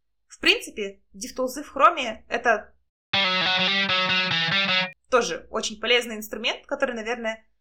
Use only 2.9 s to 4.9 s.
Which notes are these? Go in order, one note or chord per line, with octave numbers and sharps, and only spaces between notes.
G3
F#3
E3
F#3
F#3
G3
F#3
F#3
E3
G3
F#3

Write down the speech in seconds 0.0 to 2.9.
В принципе, DevTools в Chrome— это